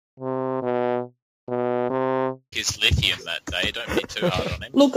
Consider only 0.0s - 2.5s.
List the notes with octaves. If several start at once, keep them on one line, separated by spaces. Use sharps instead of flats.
C3
B2
B2
C3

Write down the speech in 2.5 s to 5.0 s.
his lithium that day. Don't be too hard on him. Look,